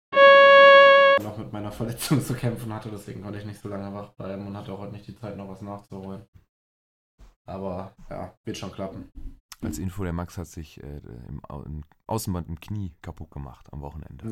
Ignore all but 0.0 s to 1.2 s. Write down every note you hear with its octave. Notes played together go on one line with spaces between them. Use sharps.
C#5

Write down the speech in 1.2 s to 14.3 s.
noch mit meiner Verletzung zu kämpfen hatte, deswegen konnte ich nicht so lange wach bleiben und hatte auch heute nicht die Zeit, noch was nachzuholen. Aber ja, wird schon klappen. Als Info, der Max hat sich äh, im, im Außenband im Knie kaputt gemacht am Wochenende.